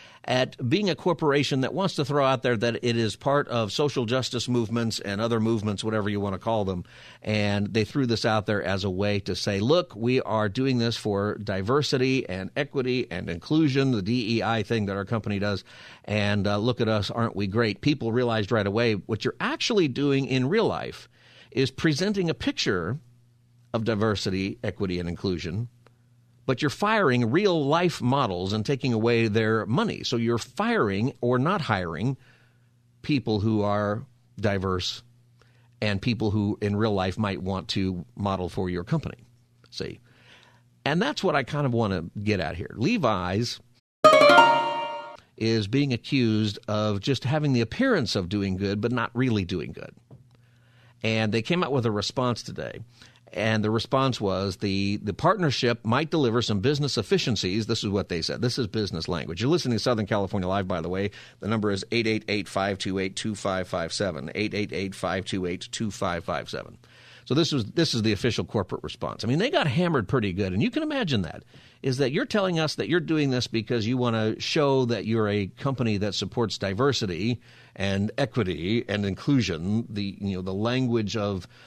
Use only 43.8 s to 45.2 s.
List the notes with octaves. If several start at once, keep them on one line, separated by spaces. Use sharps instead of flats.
D#5
C#5
D5
F4
A#5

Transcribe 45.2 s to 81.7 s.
is being accused of just having the appearance of doing good, but not really doing good. And they came out with a response today and the response was the, the partnership might deliver some business efficiencies. This is what they said. This is business language. You're listening to Southern California Live, by the way. The number is 888 528 2557. 888 528 2557. So this was this is the official corporate response. I mean, they got hammered pretty good, and you can imagine that. Is that you're telling us that you're doing this because you want to show that you're a company that supports diversity and equity and inclusion, the you know the language of